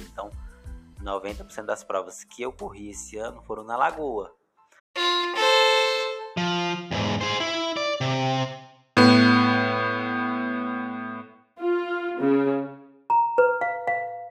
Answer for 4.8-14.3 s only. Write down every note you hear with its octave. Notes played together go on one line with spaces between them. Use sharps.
F4
A4 C5
F3
E2 G#2
G#4 C5
E4
D5
C3
A2 B3
F4
C#3
A#5
B4
F5
F5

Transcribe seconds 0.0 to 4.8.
Então, 90% das provas que eu corri esse ano foram na Lagoa.